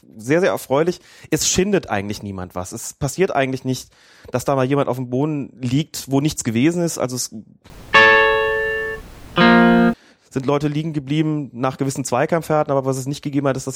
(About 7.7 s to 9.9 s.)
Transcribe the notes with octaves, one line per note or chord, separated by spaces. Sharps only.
A4 C#5
F3 A#3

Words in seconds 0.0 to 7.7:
sehr, sehr erfreulich, es schindet eigentlich niemand was. Es passiert eigentlich nicht, dass da mal jemand auf dem Boden liegt, wo nichts gewesen ist. Also es